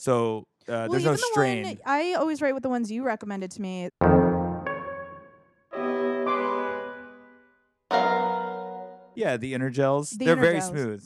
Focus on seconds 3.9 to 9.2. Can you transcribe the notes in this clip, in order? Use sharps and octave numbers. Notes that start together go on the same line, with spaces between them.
F2 D#3
C#5
B3 E4 G4 C#5 D#5
G#3 B4 C6 D6
F#3 B3 A#4 F5